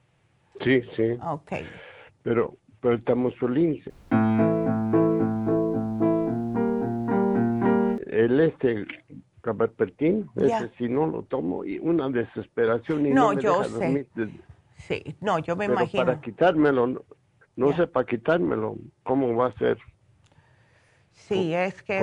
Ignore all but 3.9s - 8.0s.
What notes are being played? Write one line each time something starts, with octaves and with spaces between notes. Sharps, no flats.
A2
E3 A3 E4
A2
E3 A3 E4
A2
E3 A3 E4
A2
E3 A3 E4
A#2
G3 A#3
A#2
G3 A#3
A#2
G3 A#3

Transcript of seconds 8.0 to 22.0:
el este caberpetín, ese si no lo tomo, y una desesperación y no, me yo sé. Sí, no, yo me pero imagino. para quitármelo, no, sé para quitármelo, ¿cómo va a ser? Sí, es que